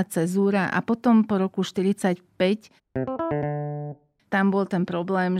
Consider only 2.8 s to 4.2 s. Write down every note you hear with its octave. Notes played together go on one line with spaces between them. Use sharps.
C3
C4
E4
D3
D3